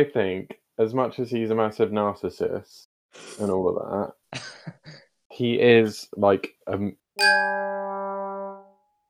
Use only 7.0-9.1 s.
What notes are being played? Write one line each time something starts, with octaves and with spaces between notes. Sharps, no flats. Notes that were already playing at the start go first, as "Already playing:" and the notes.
G3 G#5 G6 G#6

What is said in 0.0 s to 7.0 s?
think, as much as he's a massive narcissist and all of that, he is like um